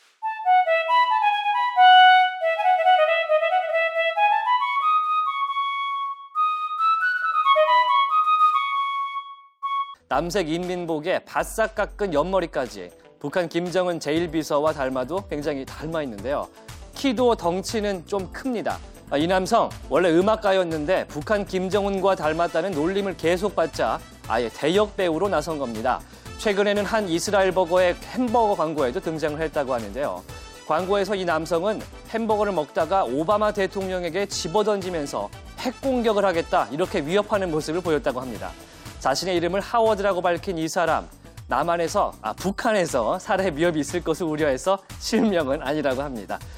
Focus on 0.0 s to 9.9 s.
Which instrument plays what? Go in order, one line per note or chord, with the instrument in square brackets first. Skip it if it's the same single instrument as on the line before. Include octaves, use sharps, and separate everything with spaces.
[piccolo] A5
F#5
E5
B5
A5
G#5
G#5
G#5
B5
F#5
E5
G#5
F#5
E5
F#5
D#5
E5
D#5
E5
F#5
E5
D#5
E5
E5
G#5
A5
B5
C#6
D#6
D#6
C#6
C#6
D#6
E6
F#6
F#6
E6
D#6
C#6
D#5
B5
C#6
D#6
D#6
D#6
C#6
C#6